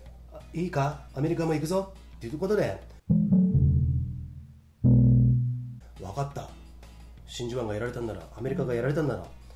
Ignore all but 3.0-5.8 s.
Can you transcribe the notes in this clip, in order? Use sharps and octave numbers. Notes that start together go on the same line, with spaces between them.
E3 G#3
F#3 A3
E1 D2 C#3
B1 B2 G#3 B3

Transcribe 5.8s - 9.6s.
分かった。真珠湾がやられたんならアメリカがやられたんなら